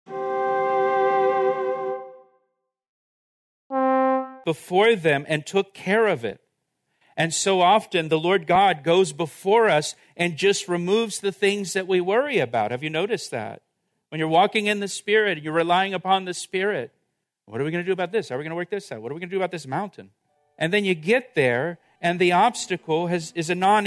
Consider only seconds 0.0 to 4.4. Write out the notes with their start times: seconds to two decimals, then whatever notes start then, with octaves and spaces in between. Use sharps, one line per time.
0.11 G4 C5
3.73 C4